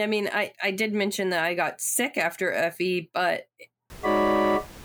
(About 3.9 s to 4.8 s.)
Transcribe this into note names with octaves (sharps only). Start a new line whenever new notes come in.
G#3 D#4 F#4 C#5 D5 B5